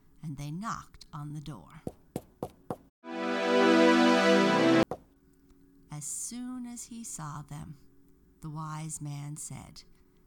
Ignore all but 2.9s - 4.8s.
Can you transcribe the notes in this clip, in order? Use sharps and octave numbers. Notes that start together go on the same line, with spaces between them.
G3 B3 E4 B4
C3 E3 A3 C4 E4